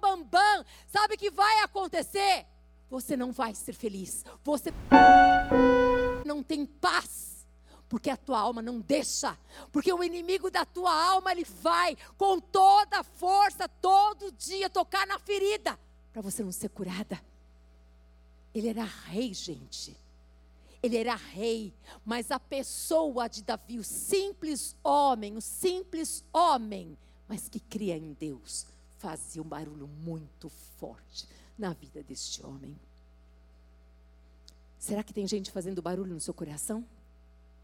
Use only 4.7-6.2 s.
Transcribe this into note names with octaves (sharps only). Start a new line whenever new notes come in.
C#4 F#5 A5
C4 B4